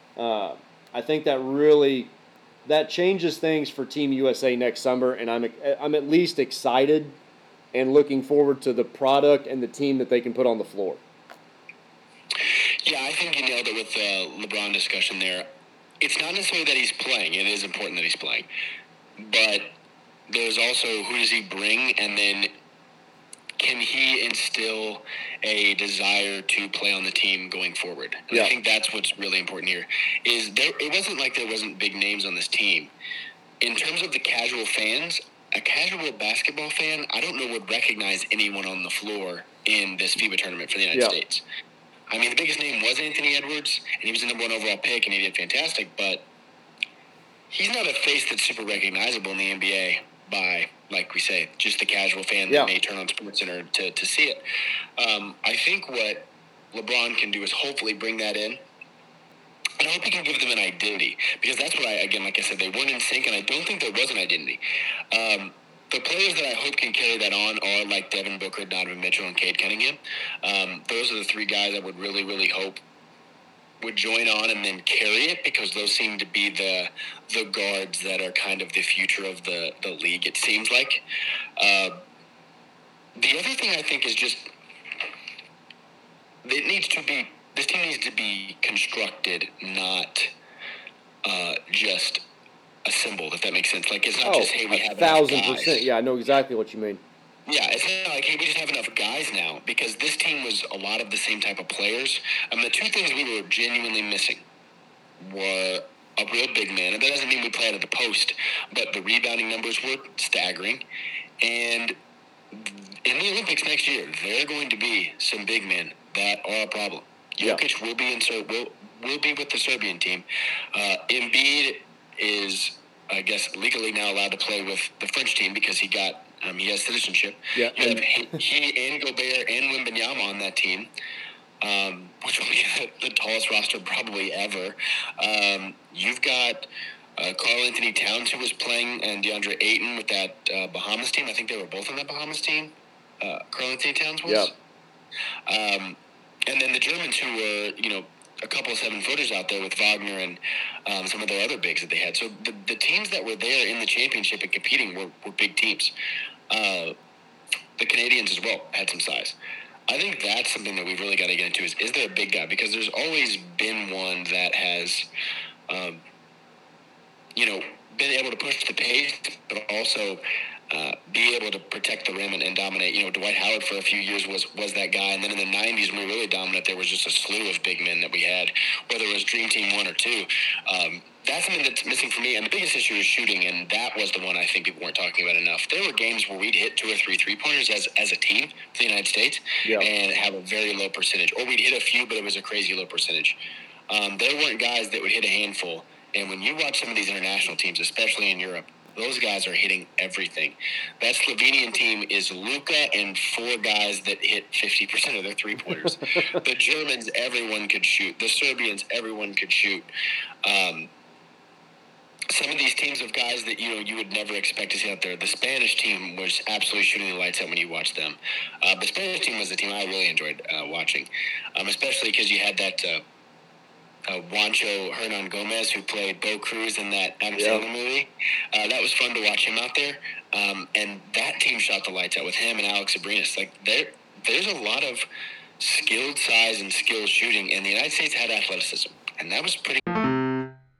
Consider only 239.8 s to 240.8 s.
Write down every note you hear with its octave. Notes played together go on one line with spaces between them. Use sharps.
F3
A3
C3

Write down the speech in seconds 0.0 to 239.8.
Uh, I think that really that changes things for Team USA next summer, and I'm I'm at least excited and looking forward to the product and the team that they can put on the floor. Yeah, I think you nailed it with the LeBron discussion there. It's not necessarily that he's playing; it is important that he's playing, but there's also who does he bring, and then can he instill a desire to play on the team going forward? And yeah. I think that's what's really important here. Is there? It wasn't like there wasn't big names on this team. In terms of the casual fans, a casual basketball fan, I don't know would recognize anyone on the floor in this FIBA tournament for the United yeah. States. I mean, the biggest name was Anthony Edwards, and he was the number one overall pick, and he did fantastic. But he's not a face that's super recognizable in the NBA by, like we say, just the casual fan yeah. that may turn on SportsCenter to, to see it. Um, I think what LeBron can do is hopefully bring that in. And I hope he can give them an identity because that's what I, again, like I said, they weren't in sync, and I don't think there was an identity. Um, the players that I hope can carry that on are like Devin Booker, Donovan Mitchell, and Cade Cunningham. Um, those are the three guys I would really, really hope would join on and then carry it because those seem to be the the guards that are kind of the future of the the league. It seems like. Uh, the other thing I think is just it needs to be this team needs to be constructed, not uh, just assembled. If that makes sense, like it's not oh, just hey we have a thousand percent. Yeah, I know exactly what you mean. Yeah, it's not like hey, we just have enough guys now because this team was a lot of the same type of players. I mean, the two things we were genuinely missing were a real big man, and that doesn't mean we play out of the post, but the rebounding numbers were staggering. And in the Olympics next year, there are going to be some big men that are a problem. Jokic yeah. will be in will will be with the Serbian team. Uh, Embiid is, I guess, legally now allowed to play with the French team because he got um, he has citizenship. Yeah. You have he and Gobert and Wembanyama on that team, um, which will be the, the, tallest roster probably ever. Um, you've got uh, Karl-Anthony Towns who was playing and DeAndre Ayton with that uh, Bahamas team. I think they were both on that Bahamas team. Uh, Karl-Anthony Towns was. Yeah. Um, and then the Germans who were, you know, a couple of seven footers out there with Wagner and um, some of their other bigs that they had. So the, the teams that were there in the championship and competing were, were big teams. Uh, the Canadians as well had some size. I think that's something that we've really got to get into is is there a big guy? Because there's always been one that has, um, you know, been able to push the pace, but also uh, be able to protect the rim and, and, dominate. You know, Dwight Howard for a few years was was that guy, and then in the '90s when we were really dominant, there was just a slew of big men that we had, whether it was Dream Team one or two. Um, that's something that's missing for me. And the biggest issue is shooting, and that was the one I think people weren't talking about enough. There were games where we'd hit two or three three pointers as, as a team for the United States yeah. and have a very low percentage, or we'd hit a few, but it was a crazy low percentage. Um, there weren't guys that would hit a handful. And when you watch some of these international teams, especially in Europe, those guys are hitting everything. That Slovenian team is Luka and four guys that hit 50% of their three pointers. the Germans, everyone could shoot. The Serbians, everyone could shoot. Um, some of these teams of guys that you know you would never expect to see out there. The Spanish team was absolutely shooting the lights out when you watched them. Uh, the Spanish team was the team I really enjoyed uh, watching, um, especially because you had that uh, uh, Juancho Hernangomez who played Bo Cruz in that Adam yeah. Sandler movie. Uh, that was fun to watch him out there, um, and that team shot the lights out with him and Alex Abrines. Like there, there's a lot of skilled size and skilled shooting, and the United States had athleticism and that was pretty